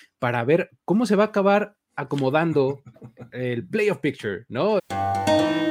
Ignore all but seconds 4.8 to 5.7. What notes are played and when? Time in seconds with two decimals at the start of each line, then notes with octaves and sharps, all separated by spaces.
4.90 G2
5.15 G2
5.27 D#4
5.39 E3